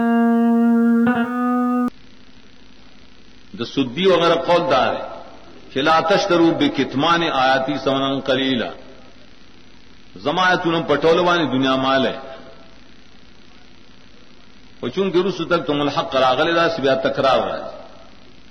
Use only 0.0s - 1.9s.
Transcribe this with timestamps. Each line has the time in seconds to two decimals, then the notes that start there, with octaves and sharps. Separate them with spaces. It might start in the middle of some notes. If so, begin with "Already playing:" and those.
Already playing: A#3
1.07 B3
1.15 A#3
1.24 B3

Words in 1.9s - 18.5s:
دا سدی وغیرہ قول دار ہے چلا تشترو بے کتمان آیاتی سمن کلیلا زمایت پٹولوانی دنیا مال ہے۔ چون کے رس تک تم الحق کراغل دا سبیا تکرار رہا